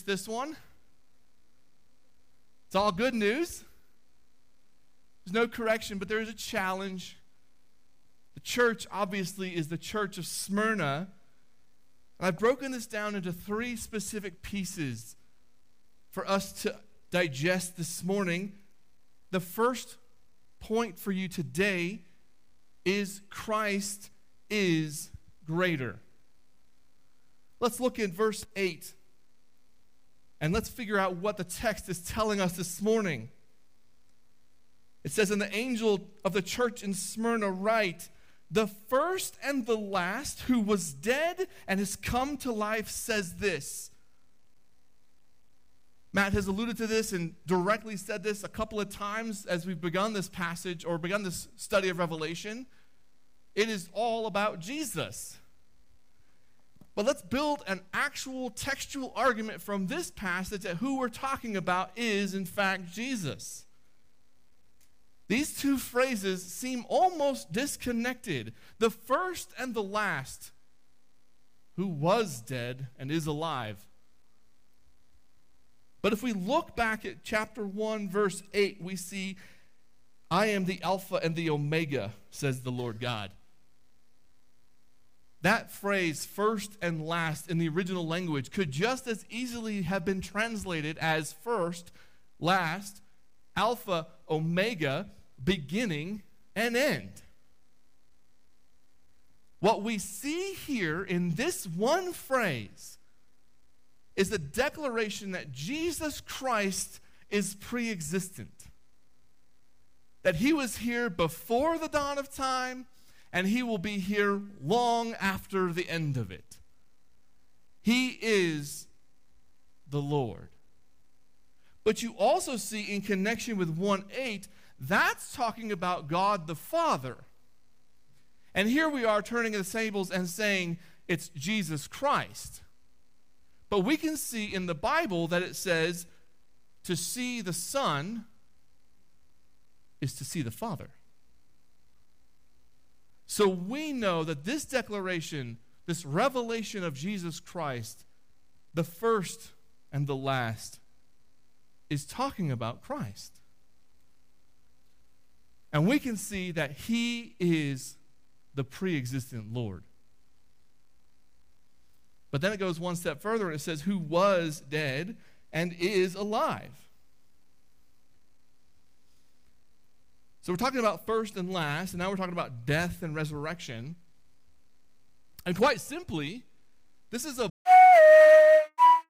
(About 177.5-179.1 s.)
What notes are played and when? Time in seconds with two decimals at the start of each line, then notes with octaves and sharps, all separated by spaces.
177.67 F#5
177.99 D#5
178.79 B5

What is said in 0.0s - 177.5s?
this one. It's all good news. There's no correction, but there is a challenge. The church, obviously, is the church of Smyrna. And I've broken this down into three specific pieces for us to digest this morning. The first point for you today is Christ is greater. Let's look in verse 8 and let's figure out what the text is telling us this morning. It says, And the angel of the church in Smyrna write, The first and the last who was dead and has come to life says this. Matt has alluded to this and directly said this a couple of times as we've begun this passage or begun this study of Revelation. It is all about Jesus. But let's build an actual textual argument from this passage that who we're talking about is, in fact, Jesus. These two phrases seem almost disconnected. The first and the last, who was dead and is alive. But if we look back at chapter 1, verse 8, we see, I am the Alpha and the Omega, says the Lord God. That phrase, first and last, in the original language, could just as easily have been translated as first, last, Alpha, Omega, beginning, and end. What we see here in this one phrase is the declaration that Jesus Christ is pre existent. That he was here before the dawn of time, and he will be here long after the end of it. He is the Lord. But you also see in connection with 1 8, that's talking about God the Father. And here we are turning to the tables and saying it's Jesus Christ. But we can see in the Bible that it says to see the Son is to see the Father. So we know that this declaration, this revelation of Jesus Christ, the first and the last, is talking about Christ. And we can see that he is the pre existent Lord. But then it goes one step further and it says, Who was dead and is alive. So we're talking about first and last, and now we're talking about death and resurrection. And quite simply, this is a